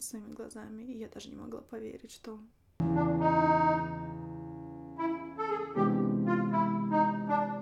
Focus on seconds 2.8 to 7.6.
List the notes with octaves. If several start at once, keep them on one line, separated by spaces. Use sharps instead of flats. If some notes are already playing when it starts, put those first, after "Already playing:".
Already playing: E2 C#3 E3
D4
D#4
E4
A4
G#4
C3 E3 G#3 B3 D4 G4
F4
E4
D#4
D4